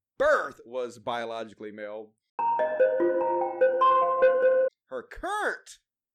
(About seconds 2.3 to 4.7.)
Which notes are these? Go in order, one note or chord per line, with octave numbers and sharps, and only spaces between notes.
A#5
D#5
C5
F4
A#5
G5
C5
C6
F5
C5
C5